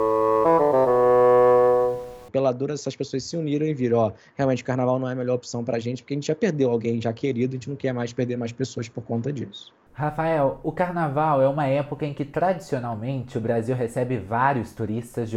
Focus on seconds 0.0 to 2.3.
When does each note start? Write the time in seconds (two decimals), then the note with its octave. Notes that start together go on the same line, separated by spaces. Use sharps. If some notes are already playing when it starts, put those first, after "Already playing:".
Already playing: A2
0.45 E3
0.59 D3
0.73 C3
0.86 B2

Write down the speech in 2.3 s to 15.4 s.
Pela dura, essas pessoas se uniram e viram, ó, realmente o carnaval não é a melhor opção pra gente, porque a gente já perdeu alguém já querido, a gente não quer mais perder mais pessoas por conta disso. Rafael, o carnaval é uma época em que tradicionalmente o Brasil recebe vários turistas de